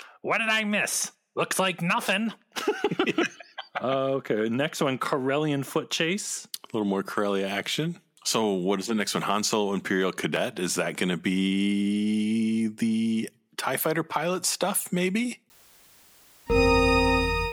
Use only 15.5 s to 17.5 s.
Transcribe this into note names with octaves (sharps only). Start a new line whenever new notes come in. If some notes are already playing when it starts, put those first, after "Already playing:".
F#1 E2 C4 A#4 A#5 D#6